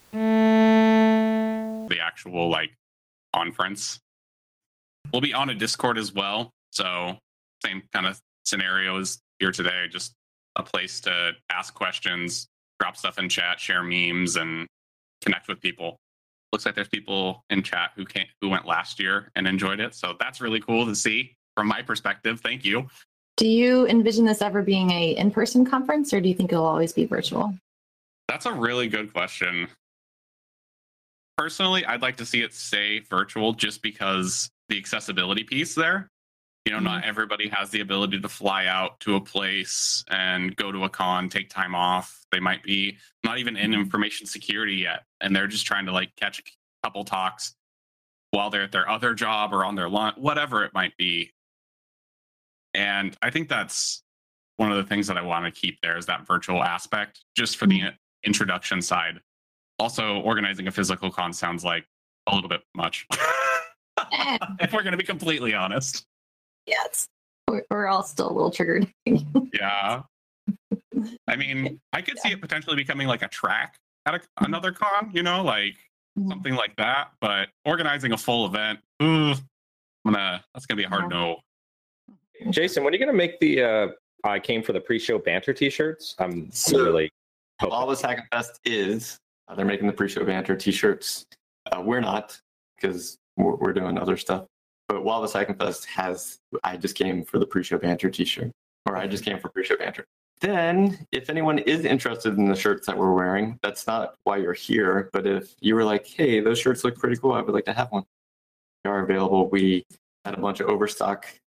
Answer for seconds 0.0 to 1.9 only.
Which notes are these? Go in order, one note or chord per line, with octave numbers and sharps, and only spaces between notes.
A3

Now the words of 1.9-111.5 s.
the actual like conference. We'll be on a Discord as well. So same kind of scenario as here today, just a place to ask questions, drop stuff in chat, share memes, and connect with people. Looks like there's people in chat who came, who went last year and enjoyed it. So that's really cool to see from my perspective. Thank you. Do you envision this ever being a in-person conference, or do you think it'll always be virtual? That's a really good question. Personally, I'd like to see it stay virtual just because the accessibility piece there. You know, not mm-hmm. everybody has the ability to fly out to a place and go to a con, take time off. They might be not even in information security yet, and they're just trying to like catch a couple talks while they're at their other job or on their lunch, whatever it might be. And I think that's one of the things that I want to keep there is that virtual aspect, just for the mm-hmm. introduction side. Also, organizing a physical con sounds like a little bit much. If we're going to be completely honest. Yes. We're, we're all still a little triggered. Yeah. I mean, I could see it potentially becoming like a track at a, another con, you know, like something like that. But organizing a full event, ooh, I'm gonna that's gonna be a hard no. Jason, when are you going to make the uh, I came for the pre-show banter T-shirts? I'm So- really hoping. Wild West Hackin' Fest is uh, they're making the pre-show banter T-shirts. Uh, we're not because we're, we're doing other stuff. But while the and Fest has. I just came for the pre-show banter T-shirt, or I just came for pre-show banter. Then, if anyone is interested in the shirts that we're wearing, that's not why you're here. But if you were like, "Hey, those shirts look pretty cool. I would like to have one," they are available. We had a bunch of overstock.